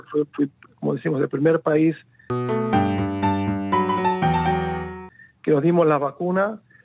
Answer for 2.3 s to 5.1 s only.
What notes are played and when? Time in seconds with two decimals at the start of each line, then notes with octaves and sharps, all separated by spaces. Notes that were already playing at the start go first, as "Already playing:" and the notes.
Already playing: B2
2.49 A3
2.73 G2 G5
2.98 G2
3.22 G2 A5
3.47 G2
3.72 F#3 B5
3.89 B5
3.97 F#3
4.05 A5
4.22 E2 G5
4.34 A5
4.46 F#3 G5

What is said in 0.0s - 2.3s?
que fue, como decimos, el primer país